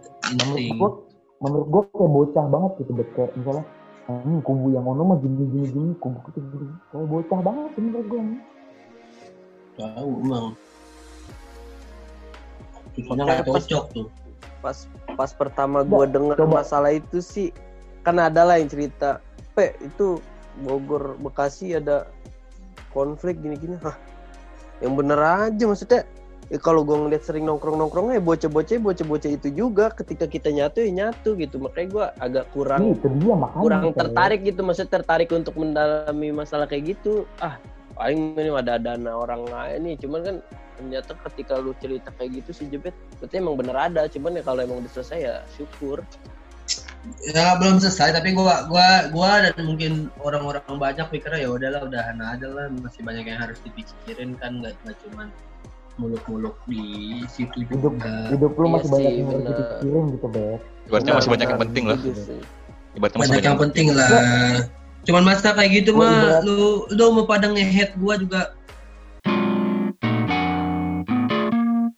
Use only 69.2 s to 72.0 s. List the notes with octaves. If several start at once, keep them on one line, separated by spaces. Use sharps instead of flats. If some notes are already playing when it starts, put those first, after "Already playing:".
F#3 G#3 C4 D4 F4
A#2 A3 D#4 F#4
F2 D4 A#4 F#5 G#5
A2 B3
A3 F4 G#4 D5
A#3